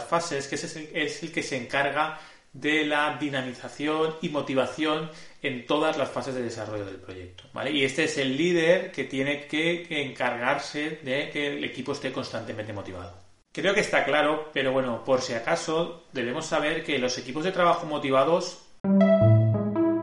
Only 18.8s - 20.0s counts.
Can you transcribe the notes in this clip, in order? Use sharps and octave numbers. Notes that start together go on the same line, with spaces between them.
G3
E5
A2
G#3
E4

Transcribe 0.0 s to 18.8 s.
fases que es el, que se encarga de la dinamización y motivación en todas las fases de desarrollo del proyecto. Y este es el líder que tiene que encargarse de que el equipo esté constantemente motivado. Creo que está claro, pero bueno, por si acaso, debemos saber que los equipos de trabajo motivados